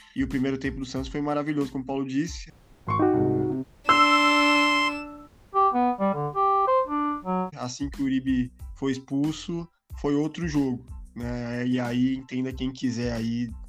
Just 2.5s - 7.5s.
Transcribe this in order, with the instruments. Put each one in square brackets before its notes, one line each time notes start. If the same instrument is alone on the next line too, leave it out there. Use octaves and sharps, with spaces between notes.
[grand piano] G#1 C6 C#6
[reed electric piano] D#4 F#4 [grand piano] G5 D6
[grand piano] C2 G#2
C3
[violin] D4 E7 [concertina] C6 [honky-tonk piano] E6
[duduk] G4
B3
G3
D3
G4
C5
D4
F#3